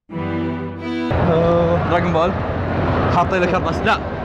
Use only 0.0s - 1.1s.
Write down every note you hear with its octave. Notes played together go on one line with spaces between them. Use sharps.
F#2 E3 G3 B3
B3 E4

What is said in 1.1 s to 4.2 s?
Dragon Ball حاطين لك أربع لا